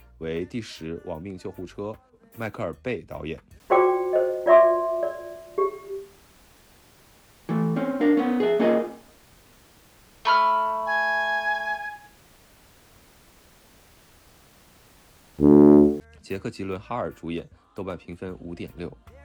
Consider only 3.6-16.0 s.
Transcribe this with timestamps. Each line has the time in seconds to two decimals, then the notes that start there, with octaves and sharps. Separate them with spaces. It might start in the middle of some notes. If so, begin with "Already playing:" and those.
3.70 F4 F#4 C5 D5 G5 D6
4.13 C5 D#5
4.46 F4 D5 E5 C6 D6
5.03 D5
5.58 G4
7.49 E3 A3
7.76 C4 C#4
8.01 D4 A#4 F5
8.17 B3 C#4
8.40 G#4 E5
8.59 A#3 C#4 F4 G#4 A#4 D#5
10.25 A3 B5 F6
10.86 G#5
15.40 D2